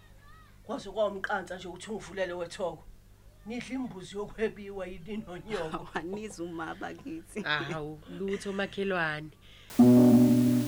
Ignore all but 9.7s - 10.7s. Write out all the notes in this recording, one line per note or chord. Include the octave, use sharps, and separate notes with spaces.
B2
D4
B2
B2
D4